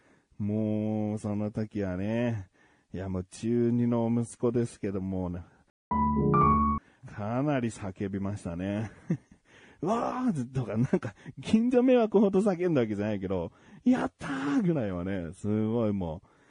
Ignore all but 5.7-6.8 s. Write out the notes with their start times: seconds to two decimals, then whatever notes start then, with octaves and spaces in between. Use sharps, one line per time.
5.91 D2 B5
6.16 D3 F3 G#3
6.34 D6
6.41 D2 C#6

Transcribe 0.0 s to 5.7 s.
もう、その時はね、いやもう中二の息子ですけども、ね、